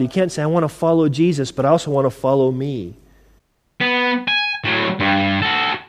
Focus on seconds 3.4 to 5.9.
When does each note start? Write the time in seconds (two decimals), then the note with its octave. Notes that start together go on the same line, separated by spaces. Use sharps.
3.81 B3
4.28 G#5
4.64 A2 F#3
5.00 G2
5.42 F#4 A4